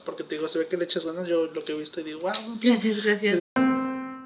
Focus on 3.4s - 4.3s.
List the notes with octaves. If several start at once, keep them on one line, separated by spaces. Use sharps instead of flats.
C4